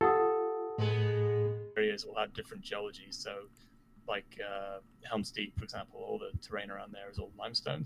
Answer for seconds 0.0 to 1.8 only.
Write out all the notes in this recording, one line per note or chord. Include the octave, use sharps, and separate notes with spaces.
F4 G4 A4 F#5 D#6
A2 G#3 B3 G#4